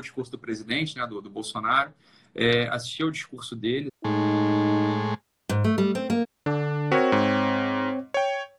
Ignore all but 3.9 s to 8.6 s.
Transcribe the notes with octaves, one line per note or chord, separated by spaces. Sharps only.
A2 G#3 D#4
G#2
A3
G3
C4
A#3
D3 D4
C4 F#4 A#4 C#5 C#6
G#2
C#5 G5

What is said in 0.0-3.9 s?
o discurso do presidente, né, do, do Bolsonaro. É, assisti o discurso dele,